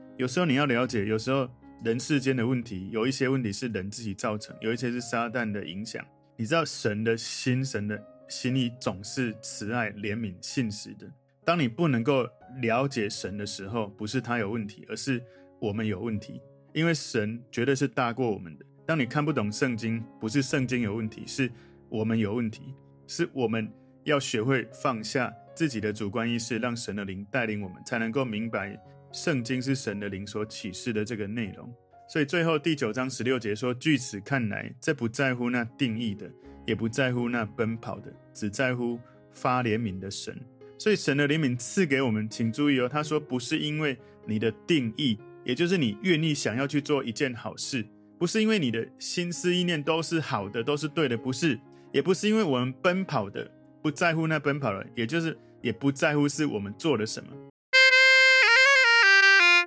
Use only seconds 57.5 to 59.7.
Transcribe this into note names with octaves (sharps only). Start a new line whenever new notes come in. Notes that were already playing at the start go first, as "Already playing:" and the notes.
C5
C5
G#4
A#4
C5
C#5
C5
A#4
G4
G4
F4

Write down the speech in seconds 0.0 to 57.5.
有时候你要了解，有时候。人世间的问题，有一些问题是人自己造成，有一些是撒旦的影响。你知道神的心，神的心里总是慈爱、怜悯、信实的。当你不能够了解神的时候，不是他有问题，而是我们有问题。因为神绝对是大过我们的。当你看不懂圣经，不是圣经有问题，是我们有问题。是我们要学会放下自己的主观意识，让神的灵带领我们，才能够明白。圣经是神的灵所启示的这个内容，所以最后第九章十六节说：“据此看来，这不在乎那定义的，也不在乎那奔跑的，只在乎发怜悯的神。所以神的怜悯赐给我们，请注意哦，他说不是因为你的定义，也就是你愿意想要去做一件好事，不是因为你的心思意念都是好的，都是对的，不是，也不是因为我们奔跑的，不在乎那奔跑的，也就是也不在乎是我们做了什么。